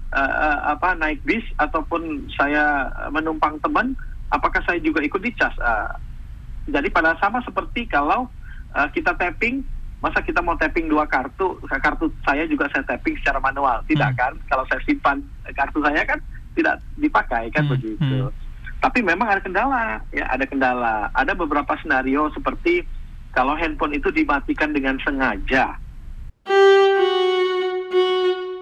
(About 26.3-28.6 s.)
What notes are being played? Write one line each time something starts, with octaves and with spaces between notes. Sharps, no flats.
G4
F#4
F#4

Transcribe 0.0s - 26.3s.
uh, uh, apa naik bis ataupun saya menumpang teman, apakah saya juga ikut dicas? Uh, jadi pada sama seperti kalau uh, kita tapping, masa kita mau tapping dua kartu, kartu saya juga saya tapping secara manual, tidak hmm. kan? Kalau saya simpan kartu saya kan tidak dipakai kan hmm. begitu. Hmm. Tapi memang ada kendala, ya ada kendala. Ada beberapa senario seperti kalau handphone itu dimatikan dengan sengaja,